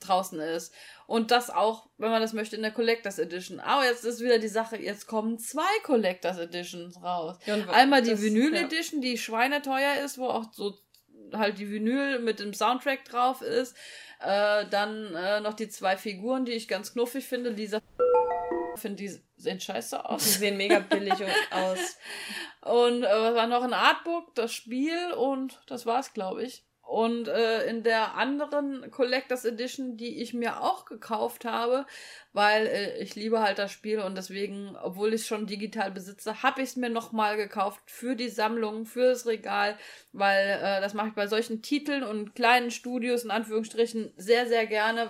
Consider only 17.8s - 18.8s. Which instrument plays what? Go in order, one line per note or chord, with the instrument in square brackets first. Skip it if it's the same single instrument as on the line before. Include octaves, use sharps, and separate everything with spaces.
[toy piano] B4
A5
F5
F4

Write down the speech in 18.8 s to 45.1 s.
findet, die sehen scheiße aus. Die sehen mega billig aus. Und äh, was war noch ein Artbook, das Spiel und das war's, glaube ich. Und äh, in der anderen Collectors Edition, die ich mir auch gekauft habe, weil äh, ich liebe halt das Spiel und deswegen, obwohl ich es schon digital besitze, habe ich es mir nochmal gekauft für die Sammlung, fürs Regal, weil äh, das mache ich bei solchen Titeln und kleinen Studios in Anführungsstrichen sehr, sehr gerne,